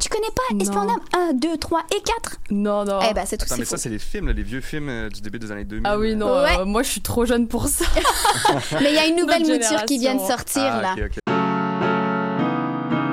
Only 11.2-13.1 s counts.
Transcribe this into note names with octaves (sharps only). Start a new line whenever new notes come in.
C#3 F#3 A3 C#4
C#3 F#3 A3 C#4
C#3 E3 B3 D#4
C#3 E3 B3 D#4